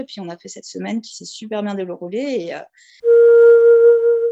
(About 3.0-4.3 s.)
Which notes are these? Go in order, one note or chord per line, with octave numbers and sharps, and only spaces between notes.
A#4